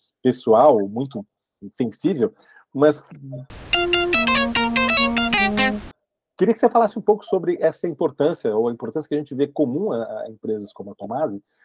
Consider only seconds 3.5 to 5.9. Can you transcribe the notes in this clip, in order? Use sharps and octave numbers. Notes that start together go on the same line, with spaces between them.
F4 F5
F5
A#3 E5
C5
C#5
A#3 A#4
C5
E5
A#3 C#5
F5
G#4
G#3 G4
C4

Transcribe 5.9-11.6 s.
queria que você falasse um pouco sobre essa importância, ou a importância que a gente vê comum a, a empresas como a Tomasi,